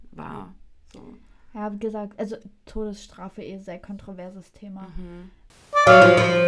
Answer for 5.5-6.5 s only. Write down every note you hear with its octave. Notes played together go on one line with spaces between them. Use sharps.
D5
F#3 F5
F3
F3